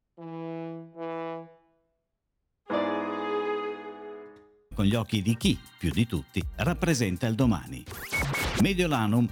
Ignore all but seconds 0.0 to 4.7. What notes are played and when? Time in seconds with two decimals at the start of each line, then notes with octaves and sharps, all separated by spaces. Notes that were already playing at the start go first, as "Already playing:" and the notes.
0.19 E3
0.95 E3
2.70 G#2 B3 E4 G#4 D5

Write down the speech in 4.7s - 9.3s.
con gli occhi di chi, più di tutti, rappresenta il domani. Mediolanum